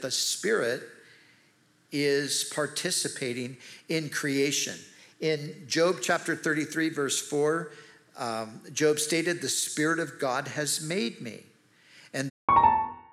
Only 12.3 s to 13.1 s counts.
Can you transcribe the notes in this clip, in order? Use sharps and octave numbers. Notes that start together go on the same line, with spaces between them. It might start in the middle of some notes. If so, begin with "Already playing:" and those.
C#6
A#5
A5